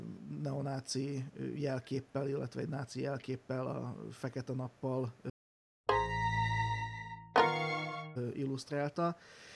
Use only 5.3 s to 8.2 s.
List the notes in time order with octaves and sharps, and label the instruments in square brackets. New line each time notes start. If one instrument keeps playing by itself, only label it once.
[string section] A1 A#5 B6 [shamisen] G#4 C5
[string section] D#3 F5 C#6 [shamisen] B3 F4 A#4